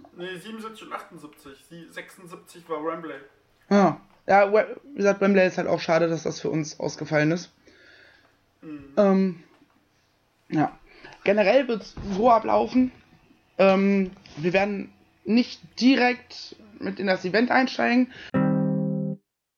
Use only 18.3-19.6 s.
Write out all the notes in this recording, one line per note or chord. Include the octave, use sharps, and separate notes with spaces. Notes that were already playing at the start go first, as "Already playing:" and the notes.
D#3 G3 C4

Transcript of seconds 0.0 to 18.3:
Ne, 77 und 78. Die 76 war Rambley. Ah, ja, We- wie gesagt, Wembley ist halt auch schade, dass das für uns ausgefallen ist. Ähm, ja. Generell wird es so ablaufen. Ähm, wir werden nicht direkt mit in das Event einsteigen.